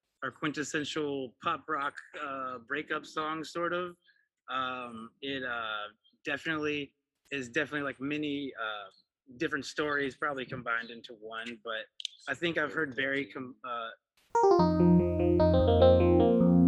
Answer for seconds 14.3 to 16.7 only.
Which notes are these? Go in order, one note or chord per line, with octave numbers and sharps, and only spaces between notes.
A#4
G4
F4
F2 D#4
F3
F3
F3
F2 D#4
C4
F2
A#3
F3 C4
F3
A#3
F2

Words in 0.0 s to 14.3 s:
our quintessential pop rock uh, breakup song, sort of. Um, it uh, definitely is definitely like many uh, different stories, probably combined into one. But I think I've heard Barry com- uh,